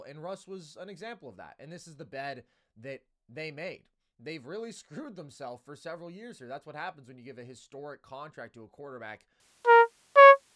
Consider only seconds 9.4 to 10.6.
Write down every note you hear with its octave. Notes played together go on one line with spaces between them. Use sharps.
A#4
C#5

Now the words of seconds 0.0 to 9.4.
And Russ was an example of that. And this is the bed that they made. They've really screwed themselves for several years here. That's what happens when you give a historic contract to a quarterback